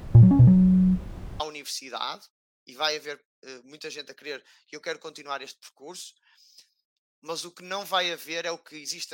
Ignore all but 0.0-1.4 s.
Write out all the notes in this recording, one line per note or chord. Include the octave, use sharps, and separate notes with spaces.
A#2
F#3
C#4
B2
F#3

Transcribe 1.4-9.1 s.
a universidade e vai haver uh, muita gente a querer que eu quero continuar este percurso, mas o que não vai haver é o que existe